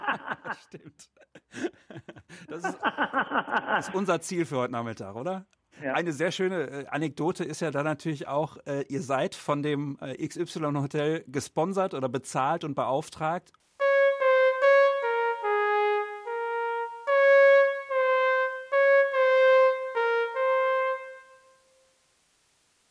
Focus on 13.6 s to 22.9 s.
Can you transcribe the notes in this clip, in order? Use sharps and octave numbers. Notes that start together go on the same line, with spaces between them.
C#5
C5
C#5
A#4
G#4
A#4
C#5
C5
C#5
C5
A#4
C5